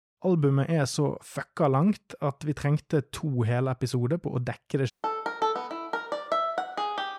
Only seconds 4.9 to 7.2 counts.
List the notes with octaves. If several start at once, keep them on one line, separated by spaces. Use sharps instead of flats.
A4
A#4
A4
B3
E4
A#4
D5
E5
F#5
G#4
G4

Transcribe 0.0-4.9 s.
Albumet er så fucka langt at vi trengte to hele episoder på å dekke det